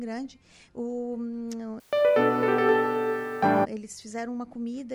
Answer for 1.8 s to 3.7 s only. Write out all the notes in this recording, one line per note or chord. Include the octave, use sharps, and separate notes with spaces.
D5
B4
B2 B3 D4 A4
A4
G4
A4
A4
A2 E3 G3 D4 G5